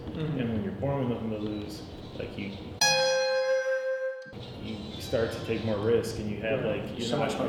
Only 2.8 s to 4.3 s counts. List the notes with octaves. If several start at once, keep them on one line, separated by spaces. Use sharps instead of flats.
C5 G#5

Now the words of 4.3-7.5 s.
you start to take more risk and you have like you're so not- much more